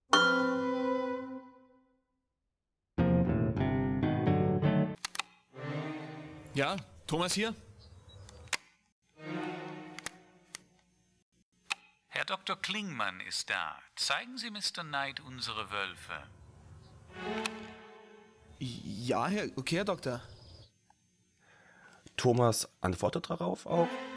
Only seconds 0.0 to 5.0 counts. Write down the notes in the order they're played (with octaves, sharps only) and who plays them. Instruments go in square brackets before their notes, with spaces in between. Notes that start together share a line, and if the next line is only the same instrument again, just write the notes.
[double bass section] C4 [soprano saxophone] B4 [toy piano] C#6 [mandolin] F6
[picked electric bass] E2 C3 F3 A#3
E1 D#2 A2
G1 C3
G#1 B2 D#3
A1 G2 D3 F#3
D3 D#3 F#3 A3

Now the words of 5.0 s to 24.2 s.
Ja, Thomas hier? Herr Dr. Klingmann ist da. Zeigen Sie Mr. Knight unsere Wölfe. Ja, Herr, okay, Herr Doktor. Thomas antwortet darauf auch